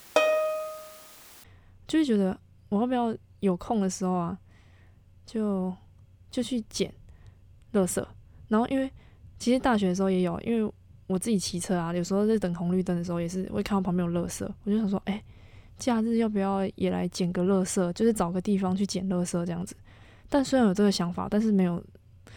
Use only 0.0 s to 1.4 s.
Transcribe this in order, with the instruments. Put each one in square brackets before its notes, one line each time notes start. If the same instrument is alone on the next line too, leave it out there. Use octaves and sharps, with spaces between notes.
[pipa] D#5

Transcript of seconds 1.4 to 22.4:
就会觉得我要不要有空的时候啊，就就去捡垃圾。然后因为其实大学的时候也有，因为我自己骑车啊，有时候在等红绿灯的时候也是会看到旁边有垃圾，我就想说，哎，假日要不要也来捡个垃圾？就是找个地方去捡垃圾这样子。但虽然有这个想法，但是没有